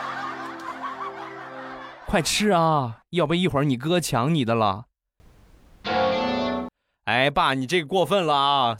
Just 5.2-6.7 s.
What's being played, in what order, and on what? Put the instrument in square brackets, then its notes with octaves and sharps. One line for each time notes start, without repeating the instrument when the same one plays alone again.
[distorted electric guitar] F#2 A#3 [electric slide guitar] A2 [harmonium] E3 F#4 A#4 [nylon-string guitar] C5 F5
[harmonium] E2 F#3 A3 [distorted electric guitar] D4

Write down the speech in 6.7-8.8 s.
哎，爸，你这个过分了啊！